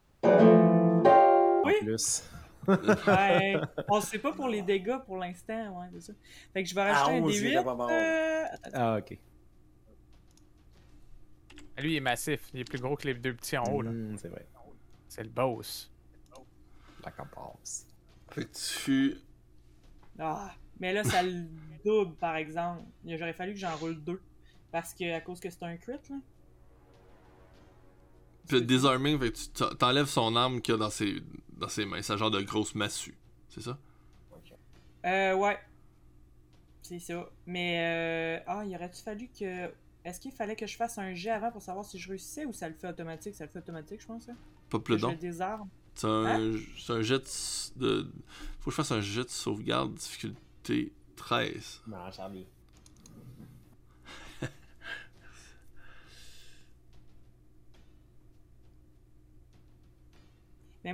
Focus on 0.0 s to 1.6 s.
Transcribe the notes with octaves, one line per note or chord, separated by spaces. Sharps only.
E3 F#3 D#4 G#4 D5
E3 F3 A3 E4
F4 G4 C#5 D#5 F5